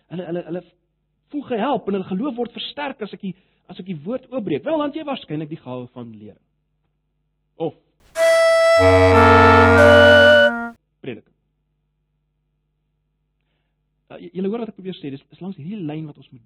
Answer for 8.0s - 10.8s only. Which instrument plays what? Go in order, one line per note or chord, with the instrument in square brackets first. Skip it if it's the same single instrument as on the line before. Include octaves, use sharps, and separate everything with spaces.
[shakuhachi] E5
[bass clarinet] F#2
[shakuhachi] A#3 [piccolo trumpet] A4
[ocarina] D5 [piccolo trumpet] F#6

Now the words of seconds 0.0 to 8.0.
hulle hulle hulle voel gehelp en hulle geloof word versterk as ek die as ek die woord oopbreek. Wel dan jy waarskynlik die gawe van lering of